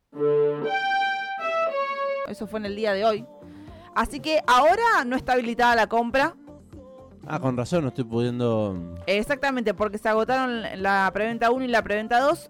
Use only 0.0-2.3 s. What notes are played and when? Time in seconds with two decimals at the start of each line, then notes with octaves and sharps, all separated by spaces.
0.16 D3
0.67 G5
1.41 E5
1.71 C#5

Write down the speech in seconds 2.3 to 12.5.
Eso fue en el día de hoy. Así que ahora no está habilitada la compra. Ah, con razón, no estoy pudiendo. Exactamente, porque se agotaron la preventa 1 y la preventa 2.